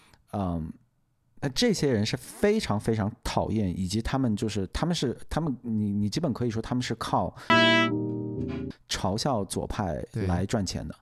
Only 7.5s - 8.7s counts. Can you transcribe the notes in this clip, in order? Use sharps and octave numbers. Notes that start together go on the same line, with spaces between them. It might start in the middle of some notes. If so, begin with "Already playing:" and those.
Already playing: A#2 G3 A#3 D#4 E4
A#2 G3 A#3 D#4
E2 C#3 G3 C#4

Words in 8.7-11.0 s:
嘲笑左派来赚钱的。